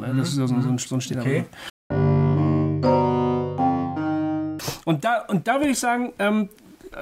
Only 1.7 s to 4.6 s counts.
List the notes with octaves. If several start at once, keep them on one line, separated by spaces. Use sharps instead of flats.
A#1 G2 D3
D#2
B2 C5 D5 A#5
F2 G5
D#3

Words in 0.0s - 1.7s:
Ne? Das ist so, so, ein, so ein Steher. Okay.